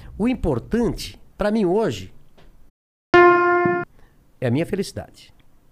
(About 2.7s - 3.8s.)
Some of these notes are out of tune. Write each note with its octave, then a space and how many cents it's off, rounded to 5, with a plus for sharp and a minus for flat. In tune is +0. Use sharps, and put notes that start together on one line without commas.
F4 +10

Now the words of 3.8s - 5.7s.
é a minha felicidade.